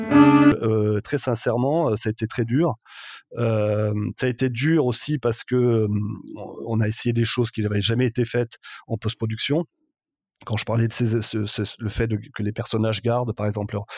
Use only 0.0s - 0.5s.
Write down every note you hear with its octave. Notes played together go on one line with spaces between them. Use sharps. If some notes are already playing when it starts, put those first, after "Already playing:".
Already playing: A3
C#3 D4